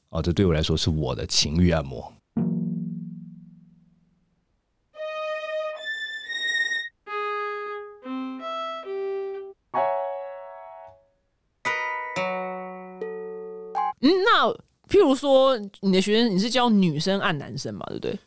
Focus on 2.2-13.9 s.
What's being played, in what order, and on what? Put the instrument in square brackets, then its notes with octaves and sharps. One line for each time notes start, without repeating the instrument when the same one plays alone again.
[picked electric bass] E3 F#3 A#3
[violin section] D#5
A6
A#6
[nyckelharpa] G#4
C4
E5
G4
[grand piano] C#5 E5 F#5 G#5 A#5 C#6
[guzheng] A#4 B4 D#5 [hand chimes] B6 C#7
[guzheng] F#3
[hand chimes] A4
G5 G#5 C6